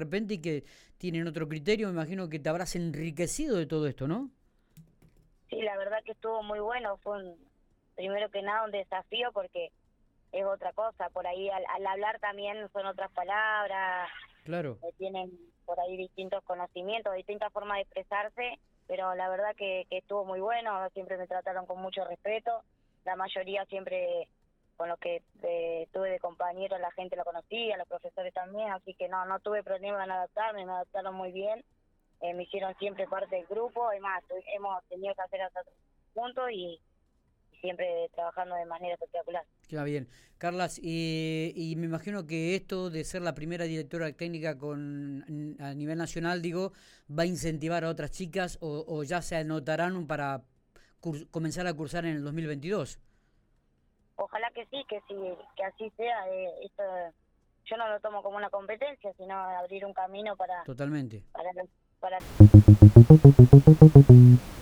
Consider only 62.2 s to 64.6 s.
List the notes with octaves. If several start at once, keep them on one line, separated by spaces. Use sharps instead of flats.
G#2
G#2
G#2
G#2
A#2
D#3
C#3
B2
C#3
D#3
D#3
C#3
B2